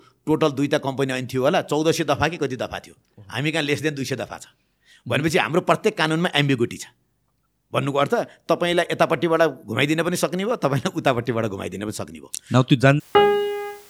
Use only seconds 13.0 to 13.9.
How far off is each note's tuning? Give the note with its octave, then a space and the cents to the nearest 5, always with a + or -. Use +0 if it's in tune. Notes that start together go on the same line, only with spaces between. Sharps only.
G#4 -25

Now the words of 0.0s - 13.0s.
टोटल दुईवटा कम्पनी ऐन थियो होला चौध सय दफा कि कति दफा थियो? हामी कहाँ लेस देन दुई सय दफा छ। भनेपछि हाम्रो प्रत्येक कानुनमा एम्बिगुटी छ। भन्नुको अर्थ तपाईँलाई यतापट्टिबाट घुमाइदिन पनि सक्ने भयो तपाईँलाई उतापट्टिबाट घुमाइदिन पनि सक्ने भयो। न त्यो जान